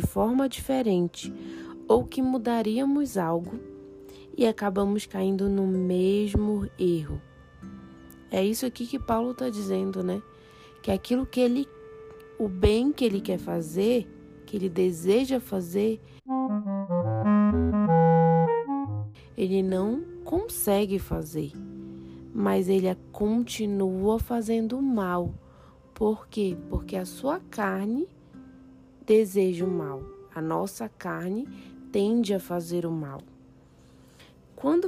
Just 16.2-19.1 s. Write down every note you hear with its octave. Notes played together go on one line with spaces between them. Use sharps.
C4
G#3
G3
F3
A2
G#3
E2
G#3
E3
A#4
C#4
G#2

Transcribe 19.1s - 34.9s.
ele não consegue fazer, mas ele continua fazendo mal. Por quê? Porque a sua carne deseja o mal. A nossa carne tende a fazer o mal. Quando